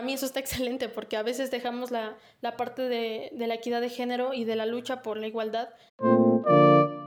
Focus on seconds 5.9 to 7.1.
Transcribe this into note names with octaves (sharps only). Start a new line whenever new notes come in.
A#2 A3 C4 C5
D3 F3 A#3 D5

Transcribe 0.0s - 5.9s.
mí eso está excelente porque a veces dejamos la, parte de, de, la equidad de género y de la lucha por la igualdad